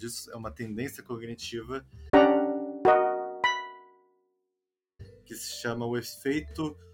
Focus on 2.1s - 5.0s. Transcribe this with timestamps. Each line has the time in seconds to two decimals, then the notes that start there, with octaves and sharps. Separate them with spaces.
2.13 C#4 D4 G4 F#5 A#5
2.85 F#4 A#4 D#5
3.44 B5